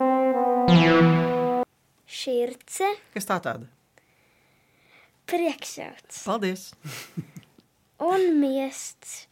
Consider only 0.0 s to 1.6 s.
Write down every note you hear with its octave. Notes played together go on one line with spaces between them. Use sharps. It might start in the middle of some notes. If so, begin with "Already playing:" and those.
Already playing: C4
B3
F3
E3 B3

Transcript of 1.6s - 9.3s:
Širce. Kas tā tāda? Priekšjauts. Paldies. Un miests.